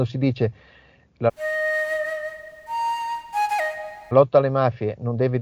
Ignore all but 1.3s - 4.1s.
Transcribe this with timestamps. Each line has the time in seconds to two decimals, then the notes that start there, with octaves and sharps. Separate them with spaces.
1.38 D#5
2.68 A#5
3.34 G#5
3.50 G#5
3.59 D#5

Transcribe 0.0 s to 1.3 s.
si dice la